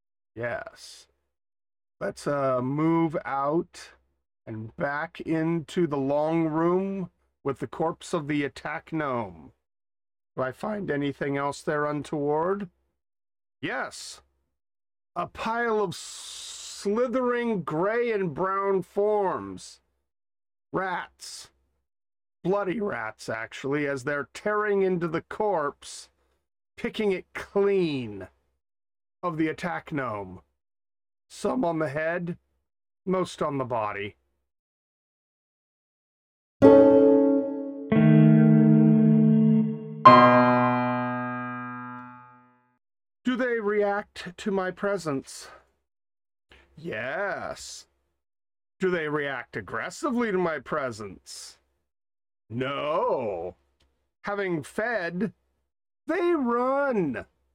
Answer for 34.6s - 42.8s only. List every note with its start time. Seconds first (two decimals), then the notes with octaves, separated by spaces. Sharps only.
36.62 C#4 D#4 A4
37.92 D#3 A3
40.05 B2 C6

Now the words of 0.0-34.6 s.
Yes. Let's uh, move out and back into the long room with the corpse of the attack gnome. Do I find anything else there untoward? Yes. A pile of slithering gray and brown forms. Rats. Bloody rats, actually, as they're tearing into the corpse, picking it clean of the attack gnome. Some on the head, most on the body.